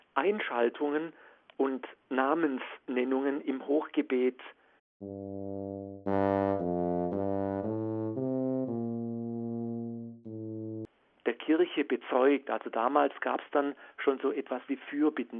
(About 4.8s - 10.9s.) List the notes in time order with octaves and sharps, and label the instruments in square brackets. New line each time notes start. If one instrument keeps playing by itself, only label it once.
[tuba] G2
G2
F2
G2
A2
C3
A#2
A2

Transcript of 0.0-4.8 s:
Einschaltungen und Namensnennungen im Hochgebet